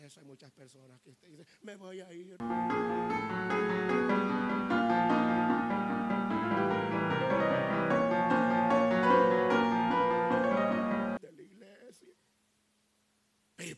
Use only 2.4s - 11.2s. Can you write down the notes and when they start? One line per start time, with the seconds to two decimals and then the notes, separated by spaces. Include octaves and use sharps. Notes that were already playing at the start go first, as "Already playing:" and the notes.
Already playing: A#2
2.50 F3
2.70 A#2 G#4
2.90 F3
3.10 A2 A4
3.30 F#3
3.50 A2 G#4
3.69 F#3
3.89 B2 G#4
4.09 G3
4.29 B2
4.49 G3
4.70 A#2 F4
4.90 F3
5.09 A#2 D#4
5.30 F3
5.50 A#2
5.70 G3
5.90 A#2
6.10 G3
6.30 A2 E4
6.43 F4
6.51 E3 G3
6.57 G4
6.70 A2 A#4
6.91 E3 G3
7.10 C3 A#4
7.21 C5
7.30 E3 G3 C#5
7.40 D#5
7.50 C3 D5
7.70 E3 G3
7.90 A#2 C#5
8.11 F3
8.30 A#2 C5
8.50 F3
8.70 A#2 C#5
8.91 F#3
9.03 B4
9.10 A#2 C5
9.31 F#3
9.50 A#2 A#4
9.71 F3
9.90 A#2 B4
10.10 F3
10.30 A#2 C5
10.44 C#5
10.51 G3
10.57 D#5
10.70 A#2 D#5
10.91 G3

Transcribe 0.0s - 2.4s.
eso hay muchas personas que dicen, me voy a ir